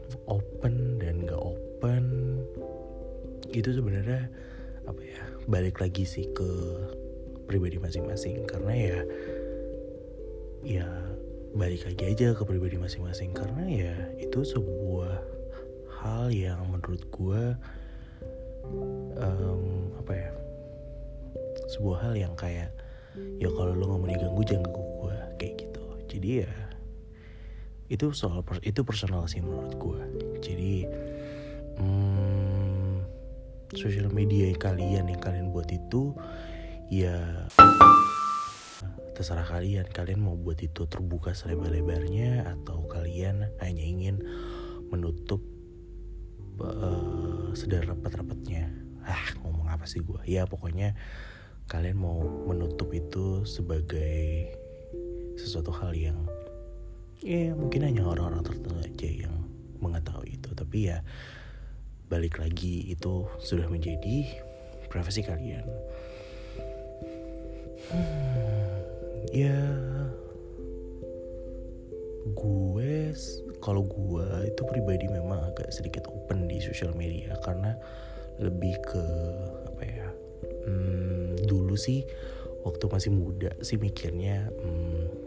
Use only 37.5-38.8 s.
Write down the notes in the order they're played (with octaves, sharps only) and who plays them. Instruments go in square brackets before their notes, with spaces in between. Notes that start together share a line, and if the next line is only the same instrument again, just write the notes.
[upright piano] E6
D6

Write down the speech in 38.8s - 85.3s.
terserah kalian. Kalian mau buat itu terbuka selebar-lebarnya atau kalian hanya ingin menutup uh, sedar rapat-rapatnya. Ah ngomong apa sih gue ya pokoknya kalian mau menutup itu sebagai sesuatu hal yang ya mungkin hanya orang-orang tertentu aja yang mengetahui itu. Tapi ya balik lagi itu sudah menjadi privasi kalian. Hmm, ya gue kalau gue itu pribadi memang agak sedikit open di sosial media karena lebih ke apa ya hmm, dulu sih waktu masih muda sih mikirnya hmm,